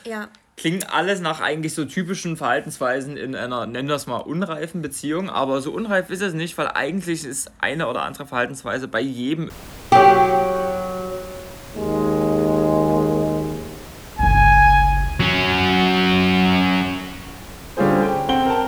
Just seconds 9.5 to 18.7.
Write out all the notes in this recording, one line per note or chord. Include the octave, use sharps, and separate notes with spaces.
F#3 G4
D#2 G#3
G1 C#2 G#5
F#3 C#4
D3 G3 C#4 F4 G#4 C5
G5
C4 F#5 G5 G7
A#4 A5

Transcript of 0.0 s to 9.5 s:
Ja. Klingt alles nach eigentlich so typischen Verhaltensweisen in einer, nennen wir es mal, unreifen Beziehung. Aber so unreif ist es nicht, weil eigentlich ist eine oder andere Verhaltensweise bei jedem